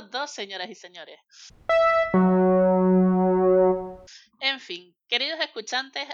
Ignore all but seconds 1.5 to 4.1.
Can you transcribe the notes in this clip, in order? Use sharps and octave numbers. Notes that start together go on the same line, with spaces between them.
E5
F#3